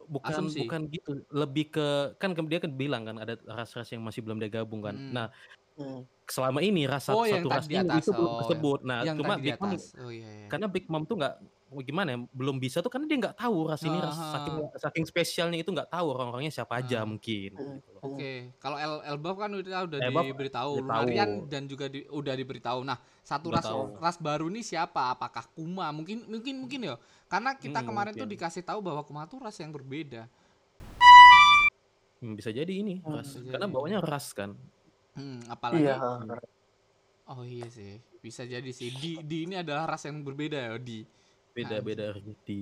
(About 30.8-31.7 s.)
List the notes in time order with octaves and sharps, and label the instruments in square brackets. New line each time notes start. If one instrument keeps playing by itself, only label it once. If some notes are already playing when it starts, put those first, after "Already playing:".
[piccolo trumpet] B5
D6